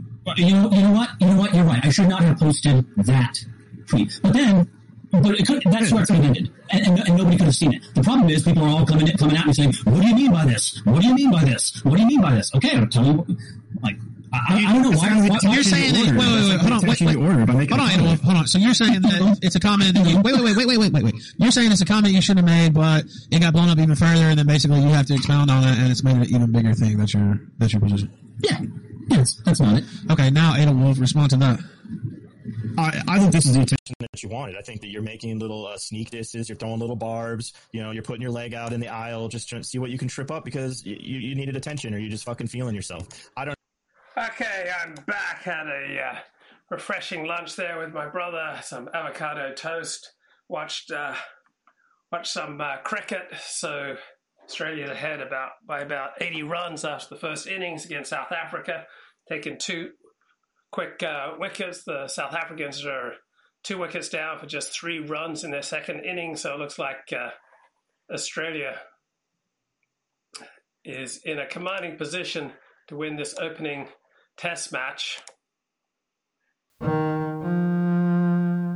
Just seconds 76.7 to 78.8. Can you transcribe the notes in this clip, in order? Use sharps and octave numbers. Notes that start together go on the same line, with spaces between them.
D#3
F3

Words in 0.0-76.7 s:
you know, you know what, you know what, you're right. I should not have posted that tweet. But then, but it could, that's where it could have ended, and, and, and nobody could have seen it. The problem is, people are all coming coming at me saying, "What do you mean by this? What do you mean by this? What do you mean by this?" Okay, I'll tell you. Like, I, I don't know why. why, why you're saying that. Wait, wait, wait, hold on. Wait, wait, order, hold on, Edwin, hold on. So you're saying that it's a comment. That you, wait, wait, wait, wait, wait, wait, wait. You're saying it's a comment you should have made, but it got blown up even further, and then basically you have to expound on it, and it's made an even bigger thing. That's your that's your position. Yeah, yes, that's not it. Okay, now Ada Wolf, respond to that. I, I, think this is the attention that you wanted. I think that you're making little uh, sneak disses, you're throwing little barbs, you know, you're putting your leg out in the aisle just to see what you can trip up because you, you needed attention or you're just fucking feeling yourself. I don't Okay, I'm back. Had a uh, refreshing lunch there with my brother. Some avocado toast. Watched uh, watched some uh, cricket. So Australia's ahead about by about 80 runs after the first innings against South Africa, taking two quick uh, wickets. The South Africans are two wickets down for just three runs in their second inning. So it looks like uh, Australia is in a commanding position to win this opening test match.